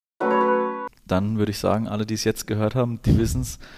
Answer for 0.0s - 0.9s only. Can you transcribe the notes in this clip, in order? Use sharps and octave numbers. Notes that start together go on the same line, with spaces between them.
F#3 A3 C#4 B4
C#5
B4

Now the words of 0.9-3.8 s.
Dann würde ich sagen, alle, die es jetzt gehört haben, die wissen es,